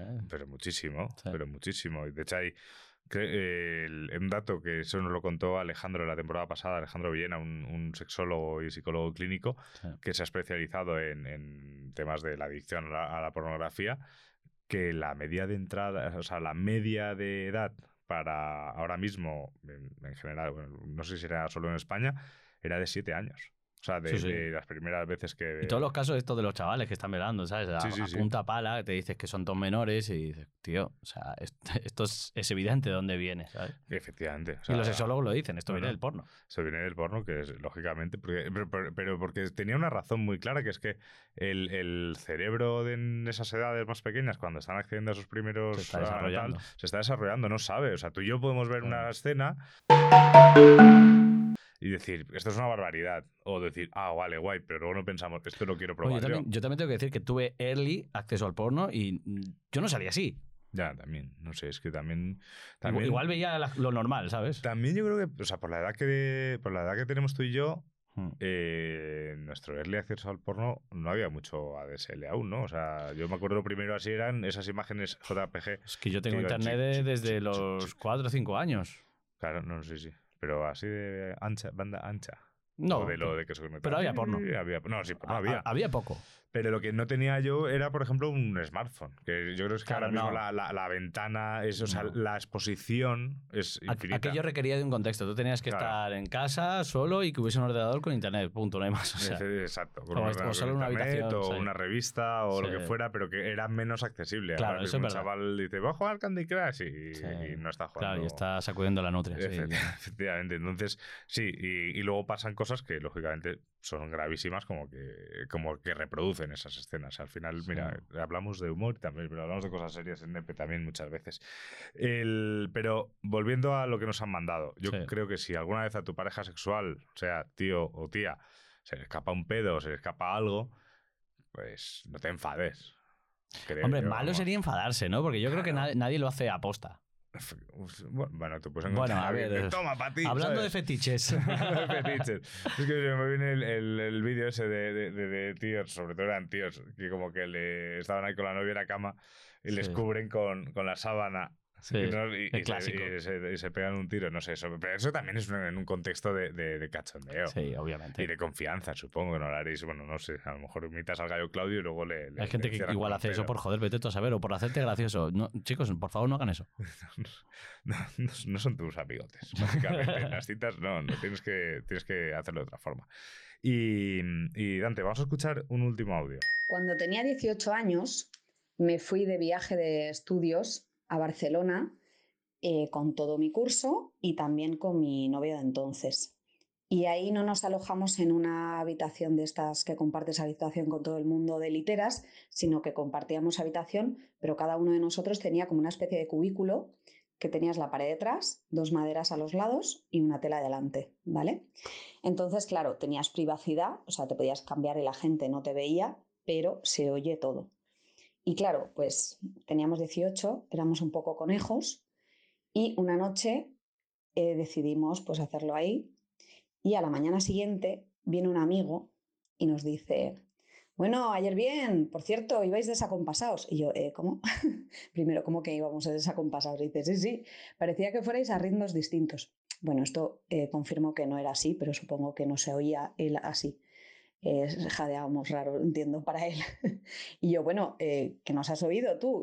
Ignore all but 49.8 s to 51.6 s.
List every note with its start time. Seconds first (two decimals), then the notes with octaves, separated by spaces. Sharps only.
49.90 D3 A5
50.12 D3 F#5
50.34 D3 E5
50.56 D4 A4
50.79 A3